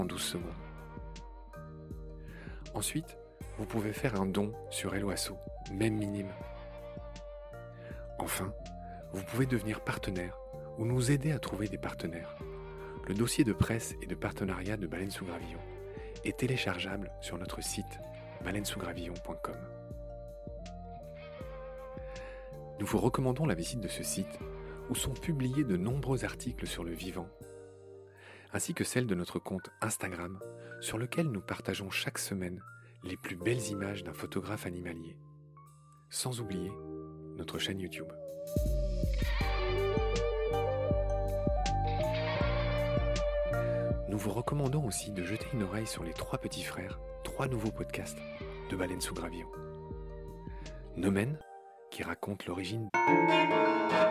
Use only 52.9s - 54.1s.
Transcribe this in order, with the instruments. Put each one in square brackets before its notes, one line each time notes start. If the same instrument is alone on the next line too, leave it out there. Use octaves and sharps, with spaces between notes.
[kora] F4 [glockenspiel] A#5 F#6 C#7
[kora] D3 E3 F3 [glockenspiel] A5 C#7
[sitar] D#4 F4
[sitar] G#2 [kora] A3 A#3 E4
[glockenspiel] F#6
[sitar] F2 G#2 B2